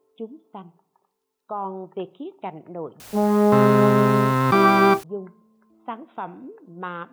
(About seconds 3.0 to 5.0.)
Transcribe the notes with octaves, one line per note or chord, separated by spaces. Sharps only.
G#3
C3
B2 G3 E4 G4 D6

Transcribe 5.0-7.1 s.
dung, sản phẩm mà